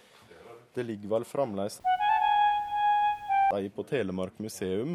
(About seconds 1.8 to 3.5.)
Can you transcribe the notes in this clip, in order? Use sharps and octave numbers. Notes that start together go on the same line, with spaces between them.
F#5
G#5
A5
G#5
G#5
G5